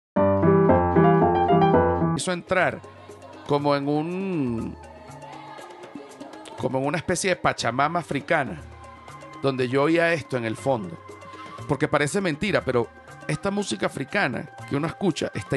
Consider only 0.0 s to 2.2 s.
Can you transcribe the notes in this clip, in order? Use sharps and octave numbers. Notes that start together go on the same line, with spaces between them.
G2 D5
E3 G3
F2 C5
E3 G3
F5
F2 F5
G5
E3 G3 F5
G5
F2 B4
E3